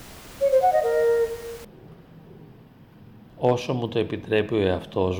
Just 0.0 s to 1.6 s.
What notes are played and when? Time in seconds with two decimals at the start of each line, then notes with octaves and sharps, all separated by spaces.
0.41 C#5
0.52 C5
0.62 F#5
0.73 D#5
0.83 A#4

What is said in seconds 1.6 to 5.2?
Όσο μου το επιτρέπει ο εαυτός